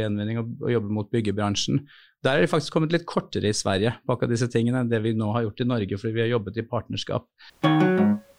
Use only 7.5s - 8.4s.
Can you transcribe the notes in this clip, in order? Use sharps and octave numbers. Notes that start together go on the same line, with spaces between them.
D#3 C#5
F#3
G#2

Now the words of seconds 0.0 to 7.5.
gjenvinning, og, og jobber mot byggebransjen. Der er det faktisk kommet litt kortere i Sverige på akkurat disse tingene enn det vi nå har gjort i Norge, fordi vi har jobbet i partnerskap.